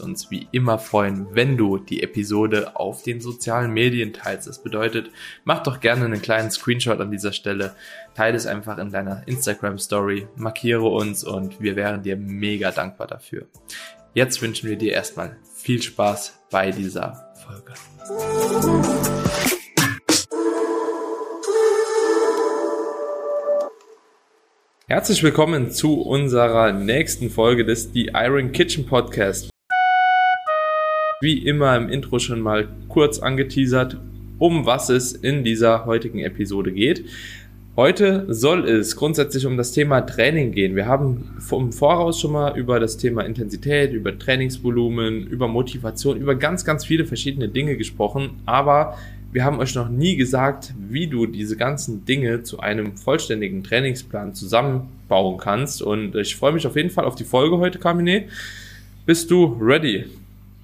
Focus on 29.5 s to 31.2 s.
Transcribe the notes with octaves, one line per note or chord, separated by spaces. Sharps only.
F#5
D#5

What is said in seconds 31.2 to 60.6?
Wie immer im Intro schon mal kurz angeteasert, um was es in dieser heutigen Episode geht. Heute soll es grundsätzlich um das Thema Training gehen. Wir haben vom Voraus schon mal über das Thema Intensität, über Trainingsvolumen, über Motivation, über ganz, ganz viele verschiedene Dinge gesprochen. Aber wir haben euch noch nie gesagt, wie du diese ganzen Dinge zu einem vollständigen Trainingsplan zusammenbauen kannst. Und ich freue mich auf jeden Fall auf die Folge heute, Carmine. Bist du ready?